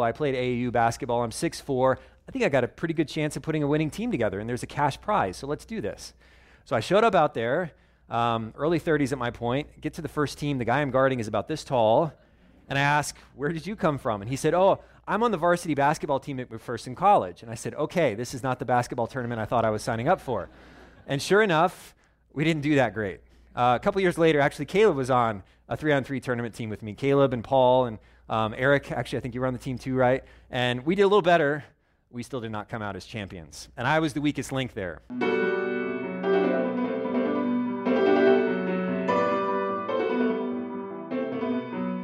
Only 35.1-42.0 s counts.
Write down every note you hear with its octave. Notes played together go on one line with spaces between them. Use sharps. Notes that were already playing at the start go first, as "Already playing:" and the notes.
Already playing: B2
G3 F#4 A4
G3
B2
C3
F#3
F#3 E4 G4
D4 F#4
C3 C4 E4
A3 C4
B2 B3
B3
G3 A3 C4
G3 B3
A3 C4
B2 B3 D4
B3
B2
G3
G3 A3 C4
E4 G4
B2 D4 F#4
E4 G4
C3 F#4 A4
F#3
F#3
C3
A2 B4 D5
G3
G3
A2
A2 A4 C5
F#4 A4
G3 B3
A3
G3 B3
A2
G3
E3
C3 A3 C4
C3 A3
B3
B2
F#3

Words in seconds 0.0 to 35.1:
I played AAU basketball. I'm 6'4. I think I got a pretty good chance of putting a winning team together, and there's a cash prize. So let's do this. So I showed up out there, um, early 30s at my point, get to the first team. The guy I'm guarding is about this tall. And I ask, Where did you come from? And he said, Oh, I'm on the varsity basketball team at McPherson College. And I said, Okay, this is not the basketball tournament I thought I was signing up for. And sure enough, we didn't do that great. Uh, a couple years later, actually, Caleb was on a three on three tournament team with me. Caleb and Paul and um, Eric, actually, I think you were on the team too, right? And we did a little better. We still did not come out as champions. And I was the weakest link there.